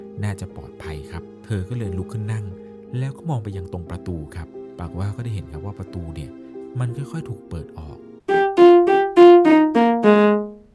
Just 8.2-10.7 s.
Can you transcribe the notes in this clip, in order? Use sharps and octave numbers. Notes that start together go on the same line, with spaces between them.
G4
F4
G4
F4
D#4
A#3
G#3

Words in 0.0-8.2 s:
น่าจะปลอดภัยครับ เธอก็เลยลุกขึ้นนั่งแล้วก็มองไปยังตรงประตูครับปากว่าก็ได้เห็นครับว่าประตูเนี่ยมันค่อยๆถูกเปิดออก